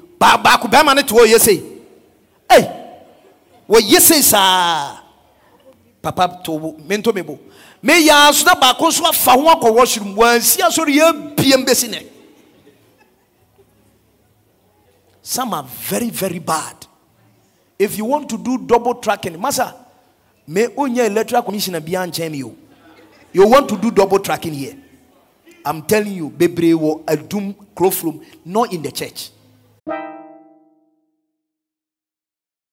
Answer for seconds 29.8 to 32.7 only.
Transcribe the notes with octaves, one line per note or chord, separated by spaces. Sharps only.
D#4 E4 D#5 E5 G5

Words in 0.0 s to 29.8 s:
baa baako bɛrima ne to hɔ yɛ sei. Ɛy wɔ yɛ sei saa papa to me nto me bo. Meyɛ aso na baako nso afa ho washroom some are very very bad. If you want to do double tracking masa me onya electoral commissioner bi ankyɛn mi o. You want to do double tracking here. I'm telling you bebree wɔ adum kurofrom not in the church.